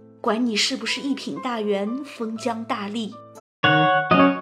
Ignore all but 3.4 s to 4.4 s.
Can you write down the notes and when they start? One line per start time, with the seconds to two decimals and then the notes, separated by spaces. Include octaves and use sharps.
3.64 D#3 C#5 F#5
4.11 F#3 D#5
4.14 C#4
4.19 C#5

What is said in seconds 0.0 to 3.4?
管你是不是一品大员、封疆大吏，